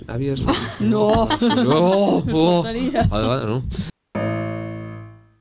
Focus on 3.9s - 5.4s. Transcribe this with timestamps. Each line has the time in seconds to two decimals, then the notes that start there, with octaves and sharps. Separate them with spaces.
4.15 A1